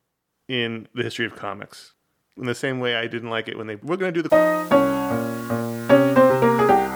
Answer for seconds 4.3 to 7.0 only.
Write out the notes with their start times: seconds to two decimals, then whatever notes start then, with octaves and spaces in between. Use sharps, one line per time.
4.31 F3 D#4 D#5
4.71 C2 C#4 C#5
5.10 A#2
5.50 A#2
5.89 C3 C#4 C#5
6.16 C4 C5
6.30 C3
6.42 A#3 A#4
6.59 G#4
6.69 C2 G4